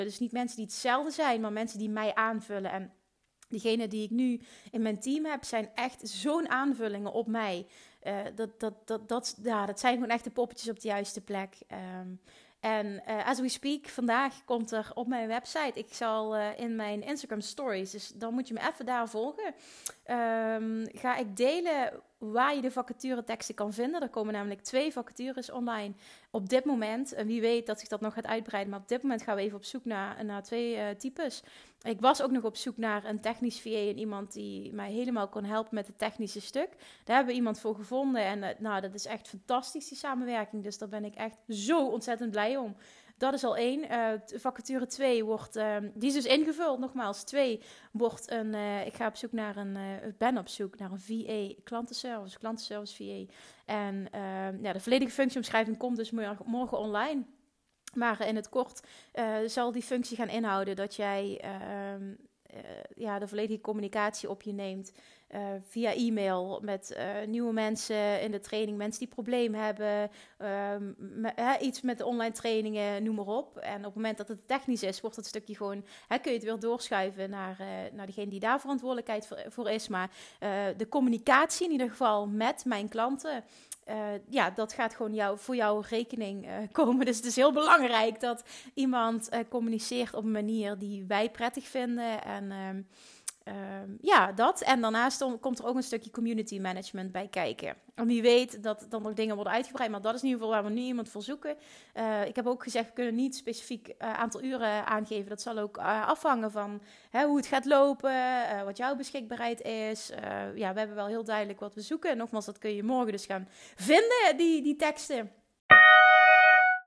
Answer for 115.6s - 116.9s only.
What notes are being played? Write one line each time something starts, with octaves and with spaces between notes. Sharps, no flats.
D#5 F#5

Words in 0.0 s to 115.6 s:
Dus niet mensen die hetzelfde zijn, maar mensen die mij aanvullen. En Diegenen die ik nu in mijn team heb, zijn echt zo'n aanvullingen op mij. Uh, dat, dat, dat, dat, ja, dat zijn gewoon echt de poppetjes op de juiste plek. Um, en uh, as we speak, vandaag komt er op mijn website. Ik zal uh, in mijn Instagram stories, dus dan moet je me even daar volgen. Um, ga ik delen waar je de vacature teksten kan vinden. Er komen namelijk twee vacatures online op dit moment. En wie weet dat zich dat nog gaat uitbreiden. Maar op dit moment gaan we even op zoek naar, naar twee uh, types. Ik was ook nog op zoek naar een technisch VA en iemand die mij helemaal kon helpen met het technische stuk. Daar hebben we iemand voor gevonden. En uh, nou, dat is echt fantastisch, die samenwerking. Dus daar ben ik echt zo ontzettend blij om. Dat is al één. Uh, vacature 2 wordt, uh, die is dus ingevuld. Nogmaals, 2 wordt een, uh, ik ga op zoek naar een, ik ben op zoek naar een VA klantenservice, klantenservice VA. En ja, de volledige functieomschrijving komt dus morgen, morgen online. Maar in het kort zal die functie gaan inhouden dat jij ehm, ja, de volledige communicatie op je neemt. Uh, via e-mail met uh, nieuwe mensen in de training, mensen die problemen hebben. Uh, iets met de online trainingen, noem maar op. En op het moment dat het technisch is, wordt het stukje gewoon. Hè, kun je het weer doorschuiven naar, naar degene die daar verantwoordelijkheid voor, voor is. Maar de communicatie in ieder geval met mijn klanten. Uh, ja, dat gaat gewoon jou, voor jouw rekening uh, komen. Dus het is heel belangrijk dat iemand uh, communiceert op een manier die wij prettig vinden. En ehm, ja, dat. En daarnaast komt er ook een stukje community management bij kijken. En wie weet dat dan nog dingen worden uitgebreid. Maar dat is in ieder geval waar we nu iemand voor zoeken. ik heb ook gezegd, we kunnen niet specifiek aantal uren aangeven. Dat zal ook afhangen van hè, hoe het gaat lopen, wat jouw beschikbaarheid is. ja, we hebben wel heel duidelijk wat we zoeken. En nogmaals, dat kun je morgen dus gaan vinden, die, die teksten.